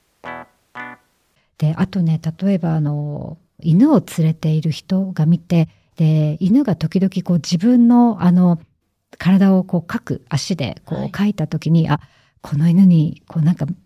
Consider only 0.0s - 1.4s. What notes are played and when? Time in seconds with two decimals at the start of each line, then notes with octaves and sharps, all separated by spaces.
0.24 E2 B2 B3 E4
0.75 B2 B3 D4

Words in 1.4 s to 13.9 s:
であとね例えばあの犬を連れている人が見てで犬が時々こう自分のあの体をこうかく足でこうかい。た時に、はい、あこの犬にこうなんか